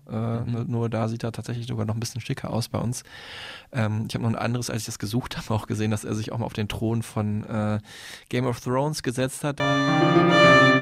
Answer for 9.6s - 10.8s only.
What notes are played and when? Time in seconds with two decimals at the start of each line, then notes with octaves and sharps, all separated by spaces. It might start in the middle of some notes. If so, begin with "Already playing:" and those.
Already playing: C#3 D5
9.88 D#3
10.01 F3
10.15 F3
10.29 C#3 D5
10.44 C3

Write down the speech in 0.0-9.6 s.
Äh, nur, nur da sieht er tatsächlich sogar noch ein bisschen schicker aus bei uns. Ähm, ich habe noch ein anderes, als ich das gesucht habe, auch gesehen, dass er sich auch mal auf den Thron von äh, Game of Thrones gesetzt hat.